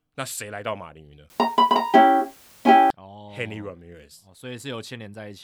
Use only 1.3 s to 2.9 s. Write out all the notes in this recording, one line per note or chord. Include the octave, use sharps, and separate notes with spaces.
A#5
B5
B5
A#5
C#4 E4 G4
C#4 E4 G4 G#5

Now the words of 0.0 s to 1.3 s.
那谁来到马林鱼呢？